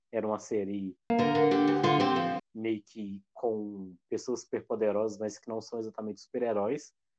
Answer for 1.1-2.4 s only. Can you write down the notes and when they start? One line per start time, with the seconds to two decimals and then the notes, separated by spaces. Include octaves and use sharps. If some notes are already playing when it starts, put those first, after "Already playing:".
Already playing: A#3
1.19 D3 A#4
1.35 D3
1.51 D3 G4
1.67 D2
1.83 D3 F4
2.00 C4 G4
2.16 F3